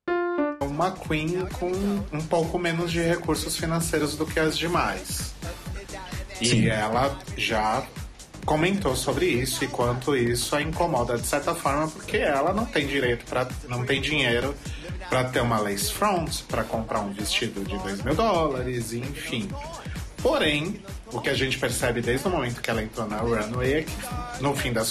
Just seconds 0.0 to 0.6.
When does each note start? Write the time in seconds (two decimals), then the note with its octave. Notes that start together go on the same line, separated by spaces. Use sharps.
0.08 F4
0.38 D4